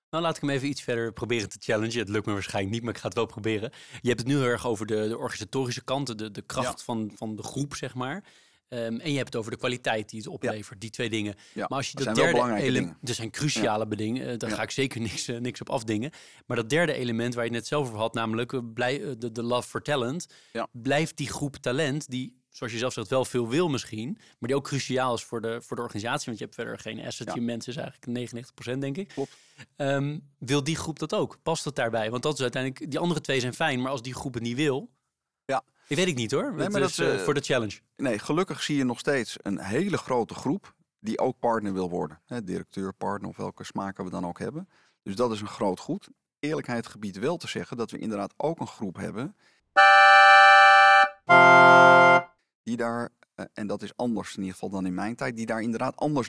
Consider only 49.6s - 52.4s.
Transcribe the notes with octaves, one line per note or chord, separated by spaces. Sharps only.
D5 G5 E6 F#6
C3 F3 F5 C6